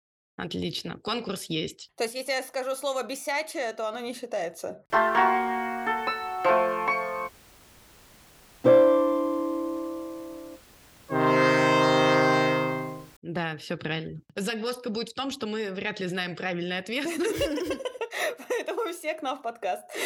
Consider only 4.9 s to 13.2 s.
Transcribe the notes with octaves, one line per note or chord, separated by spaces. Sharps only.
A3 F4 G4
A#3 F#4
A4
E6
F3 A3
C#6
D4 E4 C5 D5
C3 D#3 C5